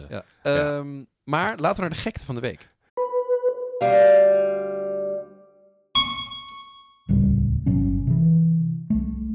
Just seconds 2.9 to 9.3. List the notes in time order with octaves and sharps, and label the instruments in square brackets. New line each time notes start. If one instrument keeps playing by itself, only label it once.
[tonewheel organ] B4
[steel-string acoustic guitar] D2 G3 F5
[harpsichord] C#6
[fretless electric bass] D#1 C#2 A2 G3
G1 C3 F#3 C#4
C3 E3
C2 A3